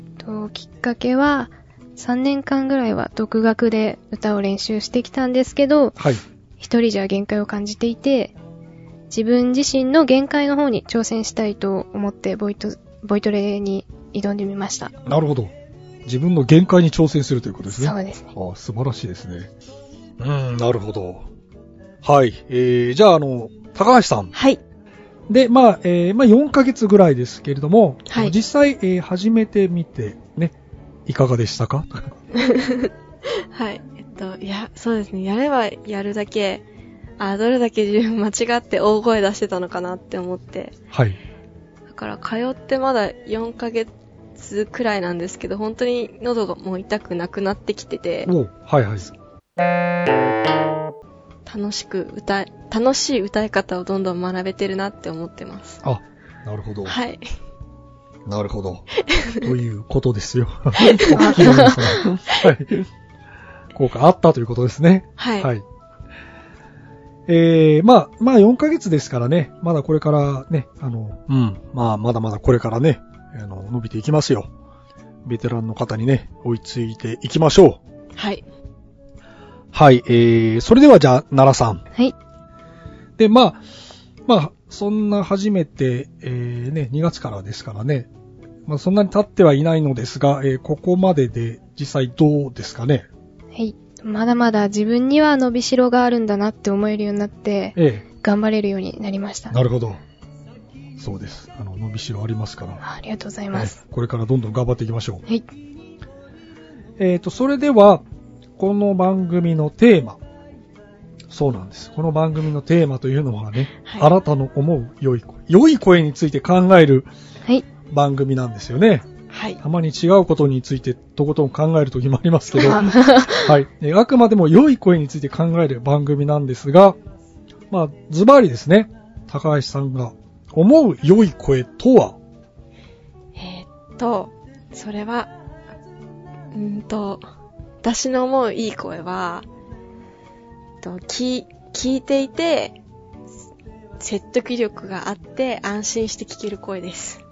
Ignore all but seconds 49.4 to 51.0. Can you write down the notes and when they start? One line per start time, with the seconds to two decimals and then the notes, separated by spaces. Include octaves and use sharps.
49.58 F3 C#5 F5
50.06 A2 C3 A4 A5
50.45 D#3 D#4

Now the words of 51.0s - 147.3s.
楽しく歌い、楽しい歌い方をどんどん学べてるなって思ってます。あ、なるほど。はい。なるほど。ということですよ。はい。効果あったということですね。はい。はい。えー、まあ、まあ4ヶ月ですからね、まだこれからね、あの、うん、まあまだまだこれからね、あの、伸びていきますよ。ベテランの方にね、追いついていきましょう。はい。はい、えー、それではじゃあ、奈良さん。はい。で、まあ、まあ、そんな初めて、えー、ね、2月からですからね、まあそんなに経ってはいないのですが、えー、ここまでで実際どうですかね？はい。まだまだ自分には伸びしろがあるんだなって思えるようになって、え頑張れるようになりました。えなるほど。そうです。あの、伸びしろありますから。あありがとうございます。はいこれからどんどん頑張っていきましょう。はい。えっ、と、それでは、この番組のテーマ。そうなんです。この番組のテーマというのはね、はいあなたの思う良い声。良い声について考えるはい。番組なんですよね。はい。たまに違うことについてとことん考える時もありますけど、 はい。えあくまでも良い声について考える番組なんですが、まあ、ズバリですね、高橋さんが思う良い声とは、えーっと、それは、うーんと、私の思ういい声は、と聞、聞いていて、説得力があって安心して聞ける声です。